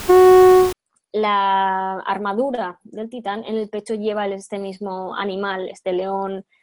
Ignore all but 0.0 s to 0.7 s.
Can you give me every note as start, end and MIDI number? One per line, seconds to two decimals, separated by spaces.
0.09 0.67 66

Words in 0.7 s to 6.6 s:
La armadura del titán en el pecho lleva este mismo animal, este león